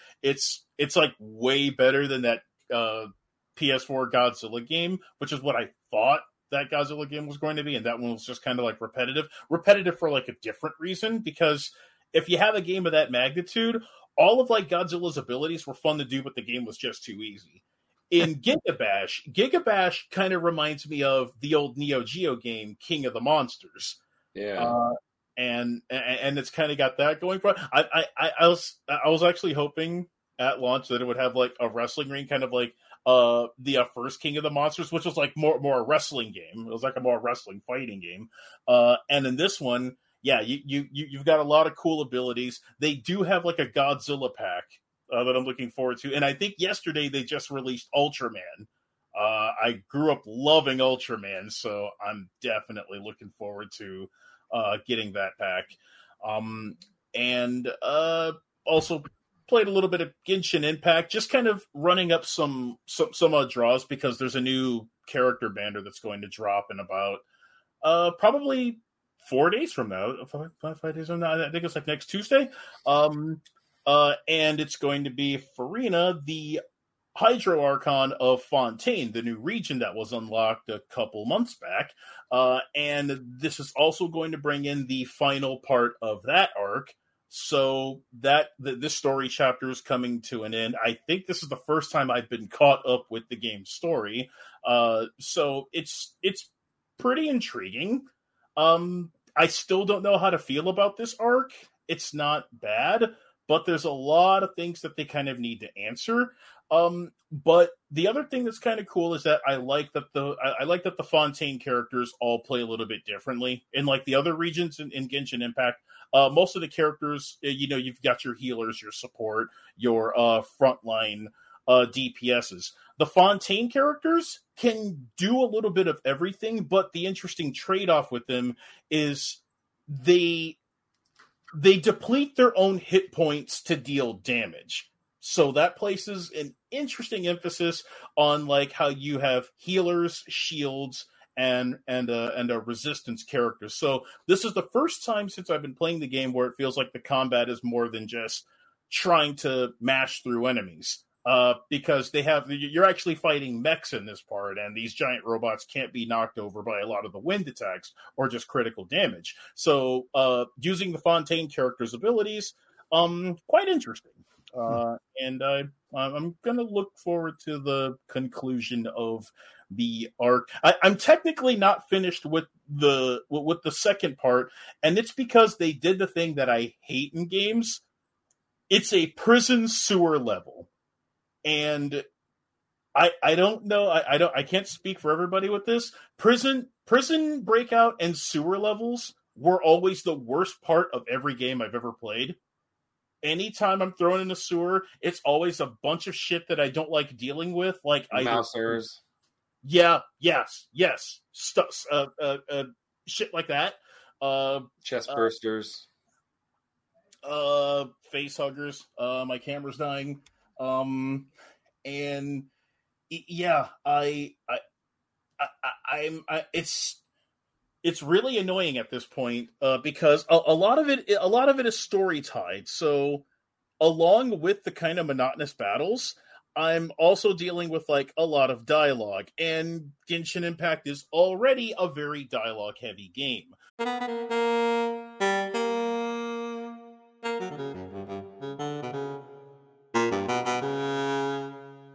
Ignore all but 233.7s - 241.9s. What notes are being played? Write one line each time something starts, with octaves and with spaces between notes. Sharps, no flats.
A#3
B3
B3
A#3
A#3
G3
A#3
A#3
F#3
D3
C#3
F#2
G2
G2
C#3
D3
B2
C#3
A#2
G2
B2
B2
C#3